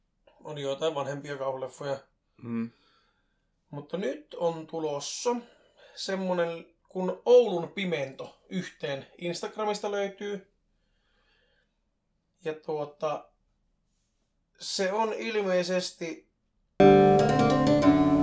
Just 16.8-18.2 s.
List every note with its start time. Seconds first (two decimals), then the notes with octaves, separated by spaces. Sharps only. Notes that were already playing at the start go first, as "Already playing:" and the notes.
Already playing: D2 D3 G3
17.19 A#3
17.29 C4
17.39 A#3
17.50 C4
17.67 D4
17.82 F#2 D3 D4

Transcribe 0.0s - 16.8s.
on joitain vanhempia kauhuleffoja. Mm. Mutta nyt on tulossa semmonen kun Oulun Pimento yhteen Instagramista löytyy. Ja tuota, se on ilmeisesti